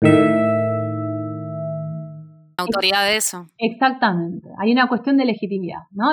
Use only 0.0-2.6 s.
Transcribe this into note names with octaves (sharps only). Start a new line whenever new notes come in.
A2 D#3 E5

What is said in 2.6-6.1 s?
autoridad de eso. Exactamente. Hay una cuestión de legitimidad, ¿no?